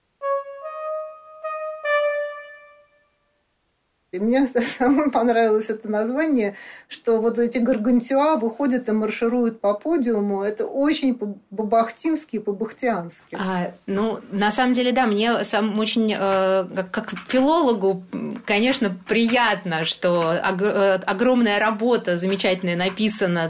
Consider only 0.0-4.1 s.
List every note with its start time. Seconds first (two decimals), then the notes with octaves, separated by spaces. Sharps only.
0.22 C#5
0.63 D#5
1.43 D#5
1.84 D5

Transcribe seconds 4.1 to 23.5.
И мне самой понравилось это название, что вот эти гаргантюа выходят и маршируют по подиуму. Это очень по-бахтински, по-бахтиански. А, ну, на самом деле, да, мне сам очень, э, как филологу, конечно, приятно, что э, огромная работа замечательная написана,